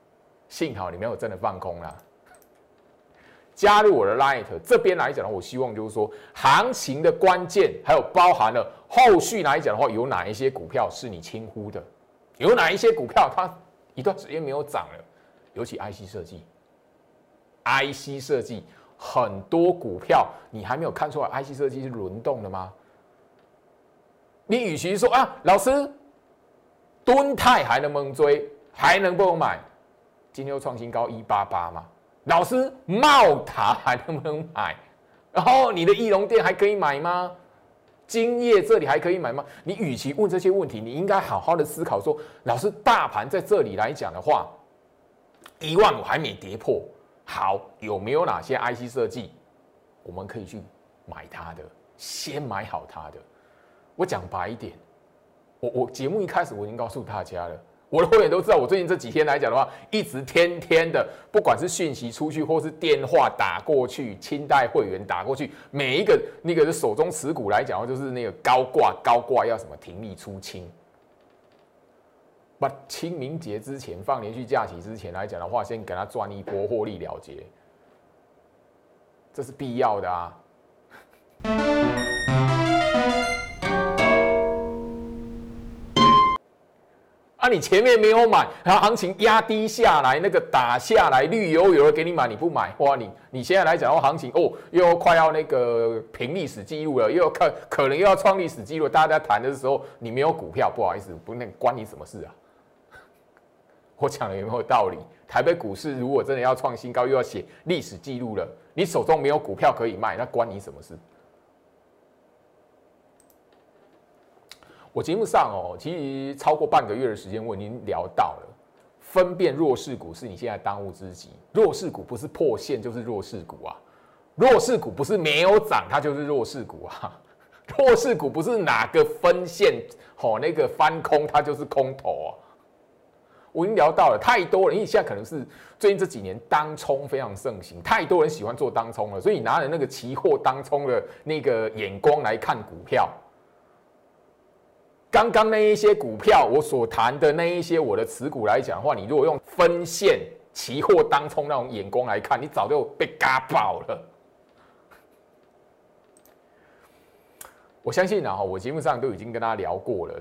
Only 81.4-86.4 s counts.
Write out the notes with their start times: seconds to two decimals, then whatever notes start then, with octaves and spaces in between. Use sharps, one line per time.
81.44 A3
81.58 D4
81.82 B2
81.97 A#6
82.28 C3
82.48 E4
82.65 F5
82.81 D#5
82.94 B3
83.09 F5
83.22 C7
83.62 F#3 G4
83.98 A#3 E4 C#5
85.97 C6